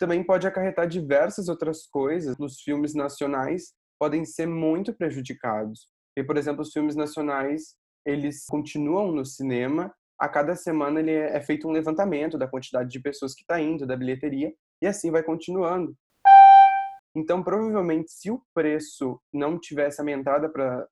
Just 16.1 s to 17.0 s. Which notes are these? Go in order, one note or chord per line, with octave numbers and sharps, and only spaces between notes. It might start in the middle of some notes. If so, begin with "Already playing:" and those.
G5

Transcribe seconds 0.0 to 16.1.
também pode acarretar diversas outras coisas. Nos filmes nacionais podem ser muito prejudicados. E, por exemplo, os filmes nacionais, eles continuam no cinema, a cada semana ele é, é feito um levantamento da quantidade de pessoas que está indo, da bilheteria, e assim vai continuando.